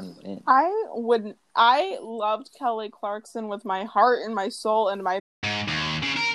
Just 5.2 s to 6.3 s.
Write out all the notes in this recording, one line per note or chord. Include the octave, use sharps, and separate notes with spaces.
G#2
D#2
C#3
A#4